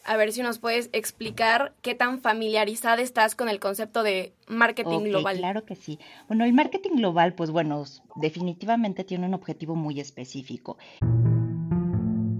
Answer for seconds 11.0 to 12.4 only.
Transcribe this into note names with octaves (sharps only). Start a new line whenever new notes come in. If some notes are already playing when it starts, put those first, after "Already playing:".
A#2 E3
E3
F3
A2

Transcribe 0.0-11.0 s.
A ver si nos puedes explicar qué tan familiarizada estás con el concepto de marketing global. Claro que sí. Bueno, el marketing global, pues bueno, definitivamente tiene un objetivo muy específico.